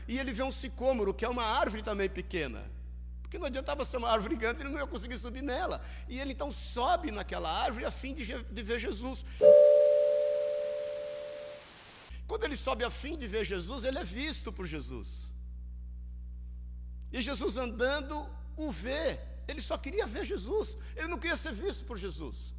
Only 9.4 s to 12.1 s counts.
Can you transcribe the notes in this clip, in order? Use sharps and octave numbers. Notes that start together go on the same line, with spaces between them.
A4 C5 D5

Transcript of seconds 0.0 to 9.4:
E ele vê um sicômoro, que é uma árvore também pequena. Porque não adiantava ser uma árvore grande, ele não ia conseguir subir nela. E ele então sobe naquela árvore a fim de, de ver Jesus.